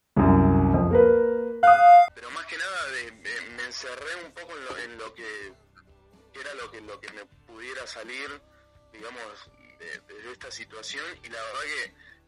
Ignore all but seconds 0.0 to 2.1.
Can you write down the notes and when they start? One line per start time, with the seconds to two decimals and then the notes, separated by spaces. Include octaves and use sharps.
0.17 C2 F#2
0.74 F2
0.91 A#3 A#4 B4
1.63 F5 D#6 F#6